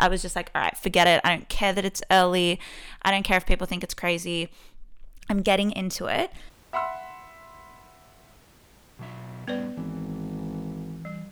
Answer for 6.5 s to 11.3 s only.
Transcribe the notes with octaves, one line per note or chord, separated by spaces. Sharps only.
E5 F#5 B5 C6 E6
B2 F#3 E5
A2 G3 B3 B4 D5
G#1 E3
G3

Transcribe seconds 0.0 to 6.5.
I was just like, all right, forget it. I don't care that it's early. I don't care if people think it's crazy. I'm getting into it.